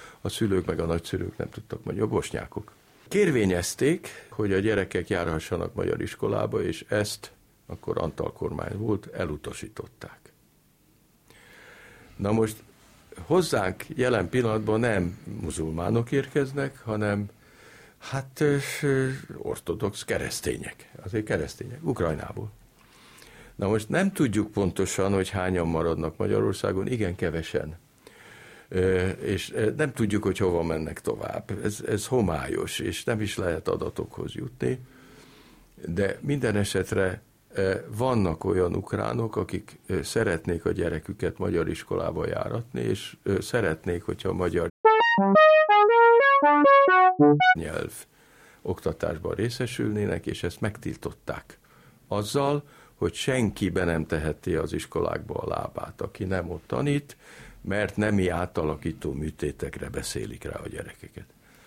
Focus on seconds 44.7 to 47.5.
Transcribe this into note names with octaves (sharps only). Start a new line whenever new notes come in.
A4
A#5
G3
D#5
G#4
A#4
C#5
D4
C#5
F#4
D3
F#5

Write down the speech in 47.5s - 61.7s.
nyelv oktatásban részesülnének, és ezt megtiltották. Azzal, hogy senki be nem teheti az iskolákba a lábát, aki nem ott tanít, mert nemi átalakító műtétekre beszélik rá a gyerekeket.